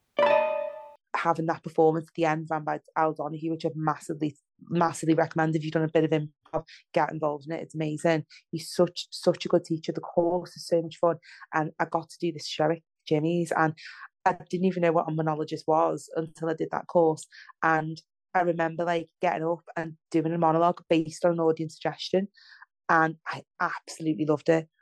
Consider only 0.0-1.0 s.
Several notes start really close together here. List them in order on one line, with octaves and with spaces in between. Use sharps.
D5 B5 A5 D#5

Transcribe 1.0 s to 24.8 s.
having that performance at the end ran by Al Donahue, which I've massively, massively recommend if you've done a bit of improv, get involved in it. It's amazing. He's such such a good teacher. The course is so much fun. And I got to do this show at Jimmy's and I didn't even know what a monologist was until I did that course. And I remember like getting up and doing a monologue based on an audience suggestion. And I absolutely loved it.